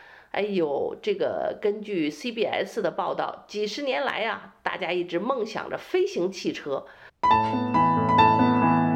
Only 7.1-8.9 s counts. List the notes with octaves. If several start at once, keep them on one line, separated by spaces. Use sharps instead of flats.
B5
A2 A5
B3
E3 B5
A2
B5
A2 A5
B3
E3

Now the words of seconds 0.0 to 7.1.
哎呦，这个根据 CBS 的报道，几十年来呀，大家一直梦想着飞行汽车，